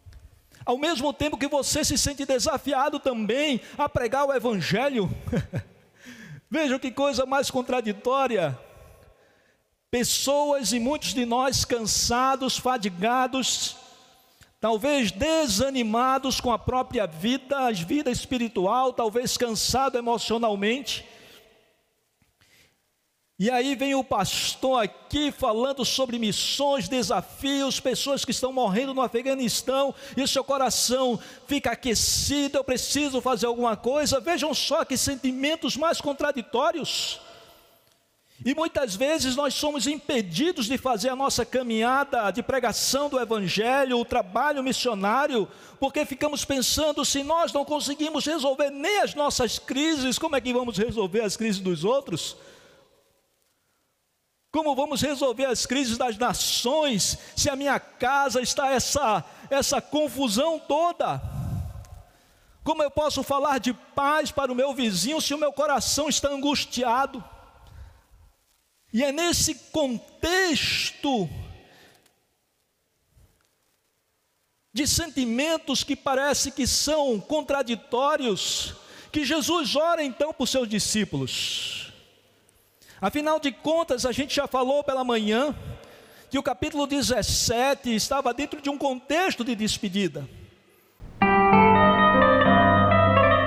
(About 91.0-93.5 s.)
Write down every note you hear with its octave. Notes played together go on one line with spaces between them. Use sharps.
G3 G4
G2 A4
D#5
G2
D#5
C4
D5
D5
G2 D#5
G2
E5
C4
C#5
D5
D#5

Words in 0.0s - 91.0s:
Ao mesmo tempo que você se sente desafiado também a pregar o Evangelho. Veja que coisa mais contraditória. Pessoas e muitos de nós cansados, fadigados, talvez desanimados com a própria vida, a vida espiritual, talvez cansado emocionalmente. E aí vem o pastor aqui falando sobre missões, desafios, pessoas que estão morrendo no Afeganistão, e o seu coração fica aquecido, eu preciso fazer alguma coisa. Vejam só que sentimentos mais contraditórios. E muitas vezes nós somos impedidos de fazer a nossa caminhada de pregação do Evangelho, o trabalho missionário, porque ficamos pensando: se nós não conseguimos resolver nem as nossas crises, como é que vamos resolver as crises dos outros? Como vamos resolver as crises das nações se a minha casa está essa, essa confusão toda? Como eu posso falar de paz para o meu vizinho se o meu coração está angustiado? E é nesse contexto de sentimentos que parece que são contraditórios que Jesus ora então por seus discípulos. Afinal de contas, a gente já falou pela manhã que o capítulo 17 estava dentro de um contexto de despedida.